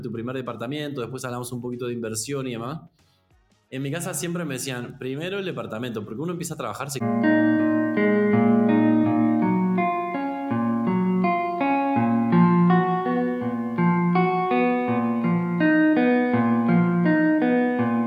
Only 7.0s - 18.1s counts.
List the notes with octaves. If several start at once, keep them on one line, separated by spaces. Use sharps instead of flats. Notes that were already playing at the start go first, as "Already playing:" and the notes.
Already playing: A#2 G#3
D#4
A#2
G#3
A#2
D#4
A#2
F#3
F4
C#4
A#2
F#3
F4
C#4
A#2
F3
F#4
B3
A#2
F3
F#4
B3
A#2
F3
D#4
B3
A#2
F3
D#4
B3
A#2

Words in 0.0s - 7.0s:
tu primer departamento, después hablamos un poquito de inversión y demás. En mi casa siempre me decían, primero el departamento, porque uno empieza a trabajar, se